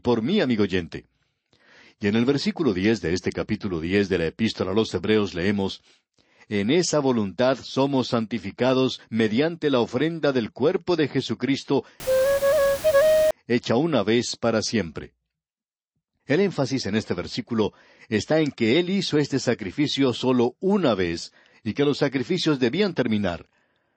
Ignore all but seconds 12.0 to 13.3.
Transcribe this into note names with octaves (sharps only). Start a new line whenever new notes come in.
C5
C#5
C#5
D#5
C#5
D#5
C#5
D#5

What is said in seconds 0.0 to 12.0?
por mí, amigo oyente. Y en el versículo diez de este capítulo diez de la Epístola a los Hebreos leemos En esa voluntad somos santificados mediante la ofrenda del cuerpo de Jesucristo